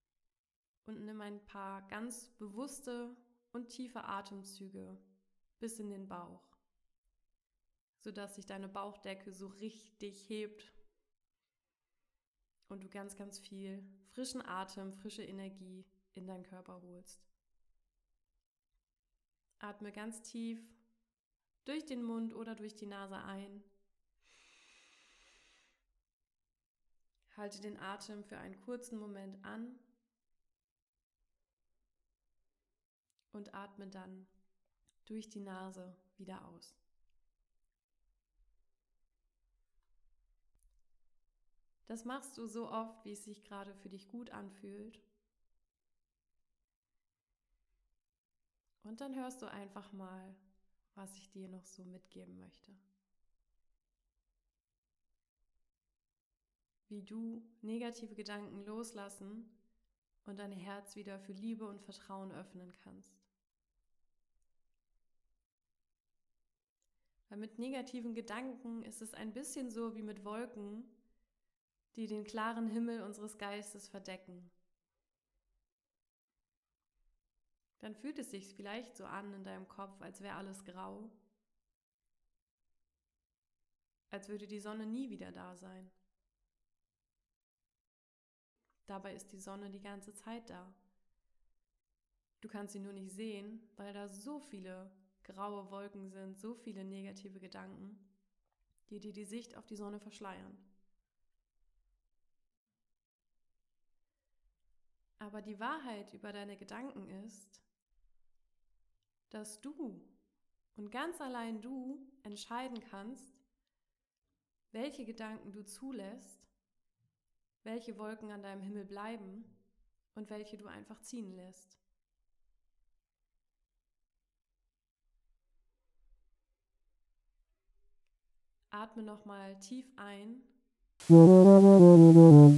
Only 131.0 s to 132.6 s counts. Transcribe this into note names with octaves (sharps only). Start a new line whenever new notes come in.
E3
F#3
G3
G3
F3
E3
E3
D3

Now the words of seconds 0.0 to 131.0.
Und nimm ein paar ganz bewusste und tiefe Atemzüge bis in den Bauch, sodass sich deine Bauchdecke so richtig hebt und du ganz, ganz viel frischen Atem, frische Energie in deinen Körper holst. Atme ganz tief durch den Mund oder durch die Nase ein. Halte den Atem für einen kurzen Moment an und atme dann durch die Nase wieder aus. Das machst du so oft, wie es sich gerade für dich gut anfühlt. Und dann hörst du einfach mal, was ich dir noch so mitgeben möchte. Wie du negative Gedanken loslassen und dein Herz wieder für Liebe und Vertrauen öffnen kannst. Weil mit negativen Gedanken ist es ein bisschen so wie mit Wolken, die den klaren Himmel unseres Geistes verdecken. Dann fühlt es sich vielleicht so an in deinem Kopf, als wäre alles grau, als würde die Sonne nie wieder da sein. Dabei ist die Sonne die ganze Zeit da. Du kannst sie nur nicht sehen, weil da so viele graue Wolken sind, so viele negative Gedanken, die dir die Sicht auf die Sonne verschleiern. Aber die Wahrheit über deine Gedanken ist, dass du und ganz allein du entscheiden kannst, welche Gedanken du zulässt, welche Wolken an deinem Himmel bleiben und welche du einfach ziehen lässt. Atme nochmal tief ein